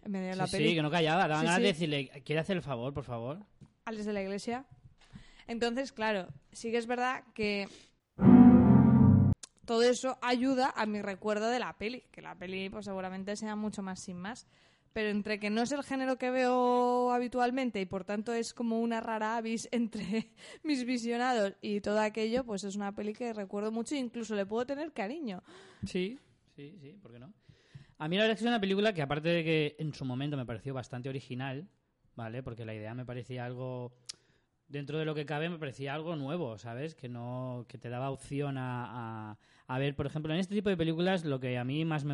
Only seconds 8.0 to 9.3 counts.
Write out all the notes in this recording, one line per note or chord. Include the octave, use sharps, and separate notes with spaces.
F2 C#3 F3 G3 A#3 B3
C3 G3 A3 A#3
G1